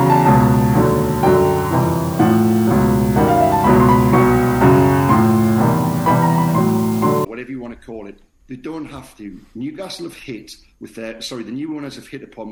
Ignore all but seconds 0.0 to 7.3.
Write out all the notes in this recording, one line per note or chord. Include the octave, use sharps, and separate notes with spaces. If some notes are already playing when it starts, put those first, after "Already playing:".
Already playing: E2 C#3 F#3 A#5 B5
A5
C#2 B2 F#3 A5
D#2 D3 F#3
F#2 D3 F#3 G5
F2 C3 E3 G3
A2 F3 F#5
C#2 B2 F#3
F#2 D#3 G3 F#5
F5
E5
A5
C#2 B2 F#3 B5
C6
B5
C2 B2 F#3 C#6
F#2 C#3 F#3
A2 F3 C6
E2 C3 D#3 G3
E2 C3 E3 G3 B5
A#5
B5
A2 F#3 C6
D3 F#3 C6